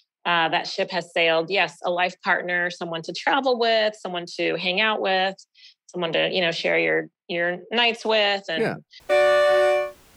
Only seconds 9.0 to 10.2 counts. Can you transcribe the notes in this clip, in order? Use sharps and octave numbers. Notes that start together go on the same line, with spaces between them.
F#4 D5